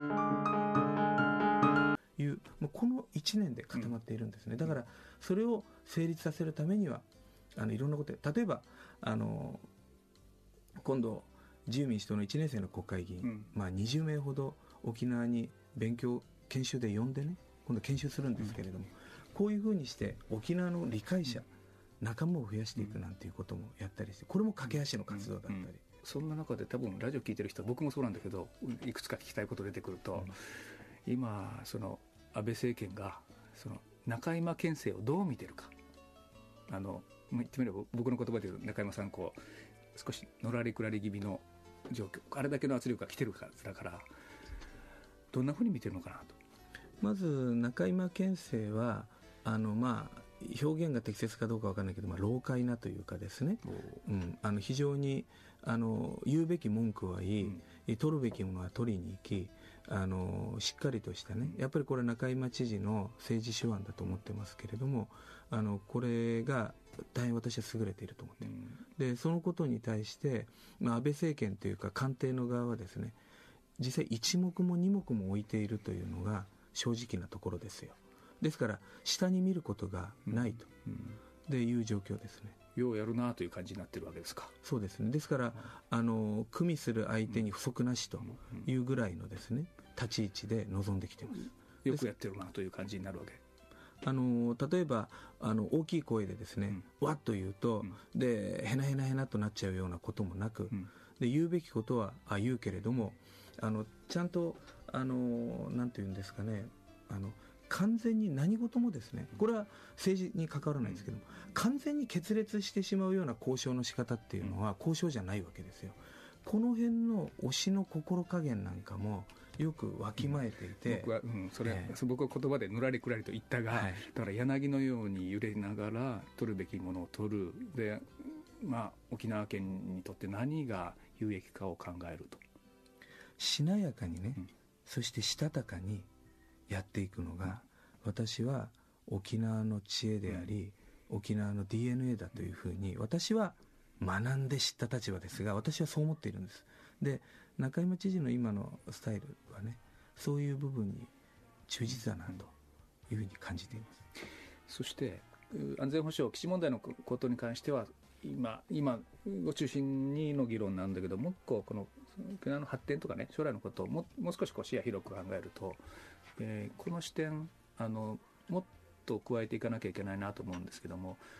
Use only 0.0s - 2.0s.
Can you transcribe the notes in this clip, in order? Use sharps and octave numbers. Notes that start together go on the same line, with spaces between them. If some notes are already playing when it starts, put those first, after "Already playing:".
Already playing: D3 F6
G#3
D6
D3
D#6
G#3
D3 D#6
G#3
D3 F6
G#3
D3 D#6
F6